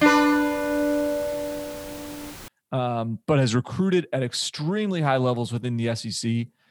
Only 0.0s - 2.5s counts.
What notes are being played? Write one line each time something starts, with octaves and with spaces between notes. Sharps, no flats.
D4 B4